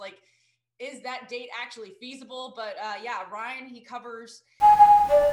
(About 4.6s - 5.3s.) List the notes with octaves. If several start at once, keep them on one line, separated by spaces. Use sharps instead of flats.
G#5
G#5
D5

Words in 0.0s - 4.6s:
Like, is that date actually feasible? But uh, yeah, Ryan, he covers